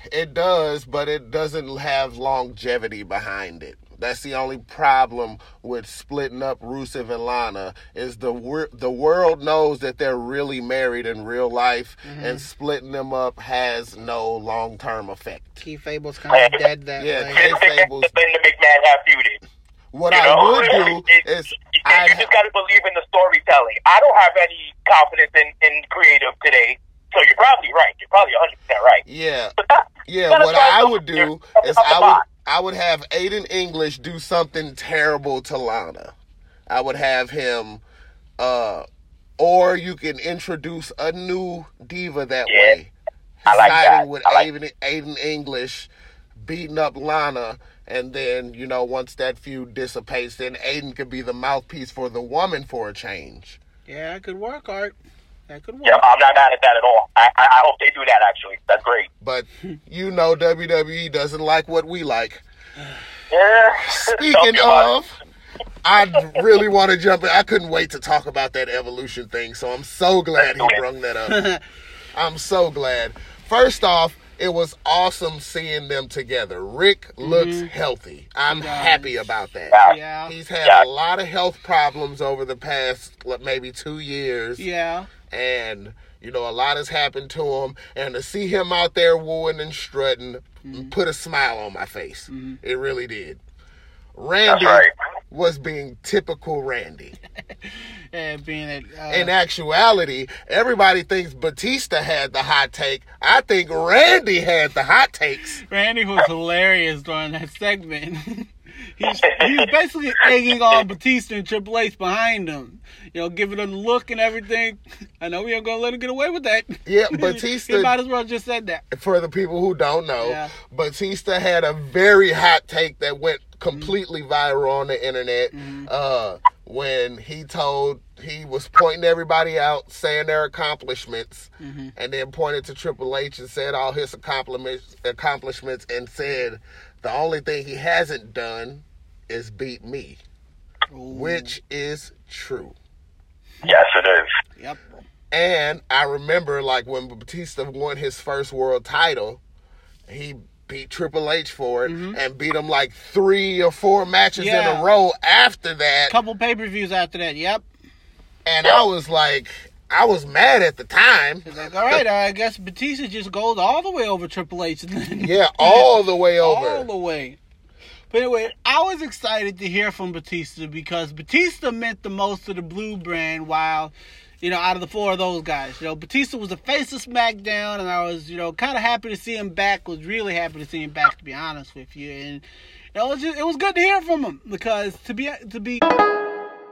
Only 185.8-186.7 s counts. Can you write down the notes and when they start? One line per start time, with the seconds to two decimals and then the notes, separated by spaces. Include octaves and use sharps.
185.82 E4
185.90 B4
185.99 G#4